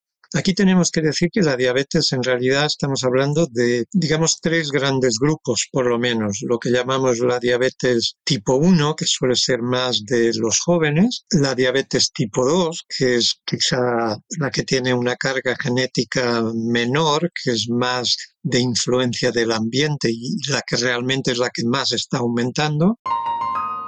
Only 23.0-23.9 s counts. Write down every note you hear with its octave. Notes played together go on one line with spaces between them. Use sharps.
C6
A#5
A#5
C6
D#6